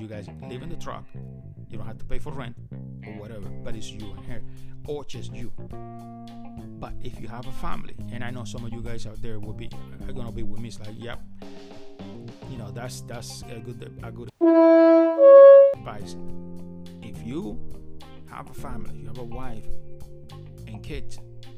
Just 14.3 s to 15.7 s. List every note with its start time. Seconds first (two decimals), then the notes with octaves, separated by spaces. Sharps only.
14.43 E4
15.18 C#5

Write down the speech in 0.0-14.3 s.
you guys live in the truck. You don't have to pay for rent or whatever but it's you and her or just you. But if you have a family and i know some of you guys out there will be are gonna be with me it's like yep. You know that's that's a good a good